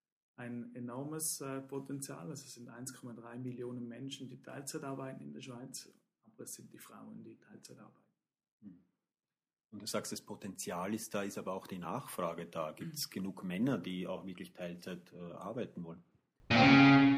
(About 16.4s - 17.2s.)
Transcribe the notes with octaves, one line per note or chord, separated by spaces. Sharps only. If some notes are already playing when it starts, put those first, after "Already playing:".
A#2
C4
C#3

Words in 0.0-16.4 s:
ein enormes äh, Potenzial. Also es sind 1,3 Millionen Menschen, die Teilzeit arbeiten in der Schweiz, aber es sind die Frauen, die Teilzeit arbeiten. Hm. Und du sagst, das Potenzial ist da, ist aber auch die Nachfrage da. Gibt es genug Männer, die auch wirklich Teilzeit äh, arbeiten wollen?